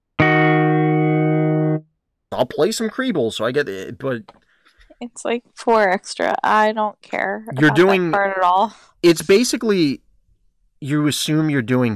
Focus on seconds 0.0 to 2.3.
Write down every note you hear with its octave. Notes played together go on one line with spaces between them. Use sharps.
D#3 F#4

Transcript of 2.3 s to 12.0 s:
I'll play some Creebles, so I get it. But It's like four extra. I don't care. You're doing- card at all. it's basically you assume you're doing